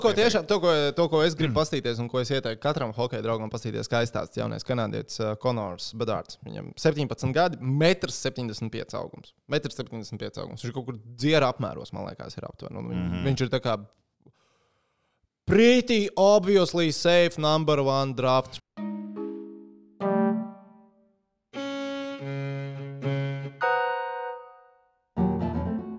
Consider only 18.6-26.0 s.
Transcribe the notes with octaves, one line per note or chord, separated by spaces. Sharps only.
G#3 D#4 E4
C#4 E4 G#4
C#3 F3 G3 A3 D#5 F5
C#4
C#3
C#3
B4 C5 F#5 A#5 D#6 F#6
D#2 A#2 F#3 G4 F#5
D#2 A#2 E5 A5
E2 B2 C4 C#4
A3 C4
F#4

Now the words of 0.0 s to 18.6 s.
ko, tiešām, to, ko, to, ko es gribu paskatīties, un ko es ieteiktu katram hokeja draugam paskatīties, kā izstāsta jaunais kanādietis uh, Konors Bedārds. Viņam 17 gadi, 1,75 m augums. 1,75 m augums. Viņš kaut kur dziera apmēros, man liekas, ir aptuveni. Mm -hmm. Viņš ir tā kā pretty obviously safe number one draft